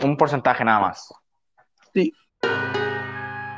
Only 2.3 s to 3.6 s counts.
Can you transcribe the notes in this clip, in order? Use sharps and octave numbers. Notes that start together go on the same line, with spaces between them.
G#2 C3 A#4 B4 F#6 G6
D#4 G#4
G#5